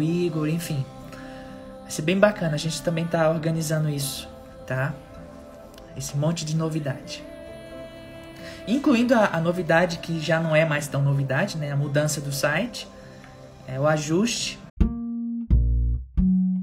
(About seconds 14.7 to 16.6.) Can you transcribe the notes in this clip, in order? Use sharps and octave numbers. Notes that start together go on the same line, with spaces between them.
A#3
A#1
F#3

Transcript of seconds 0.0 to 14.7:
Igor, enfim. Vai ser bem bacana, a gente também está organizando isso, tá? Esse monte de novidade. Incluindo a, a novidade que já não é mais tão novidade, né? A mudança do site, é, o ajuste